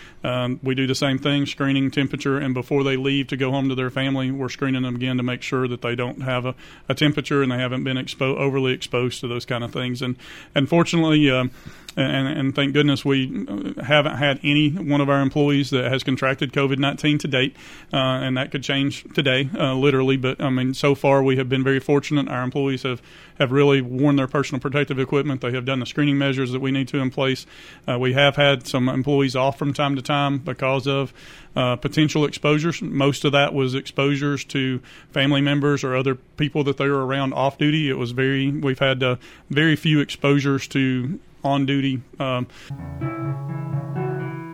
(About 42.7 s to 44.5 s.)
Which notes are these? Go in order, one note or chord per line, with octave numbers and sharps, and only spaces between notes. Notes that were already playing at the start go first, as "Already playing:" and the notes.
Already playing: C#3
E2
C#3 E4
C#3
E3
C#3
E3 F#4
E3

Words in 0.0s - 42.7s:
Um, we do the same thing, screening temperature, and before they leave to go home to their family, we're screening them again to make sure that they don't have a, a temperature and they haven't been expo- overly exposed to those kind of things. And unfortunately, uh, and, and, thank goodness we uh, haven't had any one of our employees that has contracted COVID 19 to date, uh, and that could change today, uh, literally. But I mean, so far we have been very fortunate. Our employees have, have really worn their personal protective equipment. They have done the screening measures that we need to in place. Uh, we have had some employees off from time to time because of uh, potential exposures. Most of that was exposures to family members or other people that they were around off duty. It was very, we've had uh, very few exposures to on duty um,